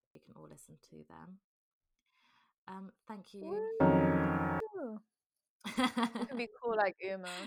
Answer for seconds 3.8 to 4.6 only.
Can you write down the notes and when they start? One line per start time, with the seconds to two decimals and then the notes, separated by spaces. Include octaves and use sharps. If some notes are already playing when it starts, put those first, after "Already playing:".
Already playing: F2 D#3 F#3 C#4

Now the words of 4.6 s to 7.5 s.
You can be cool like Uma.